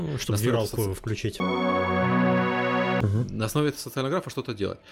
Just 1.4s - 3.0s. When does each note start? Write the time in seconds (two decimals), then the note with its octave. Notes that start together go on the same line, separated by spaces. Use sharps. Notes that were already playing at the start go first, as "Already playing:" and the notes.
Already playing: F#2 F#3 B3 C#6
1.59 C#5
2.00 B2 F#3 B3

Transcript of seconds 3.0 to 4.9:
Uh-huh. На основе этого социального графа что-то делать.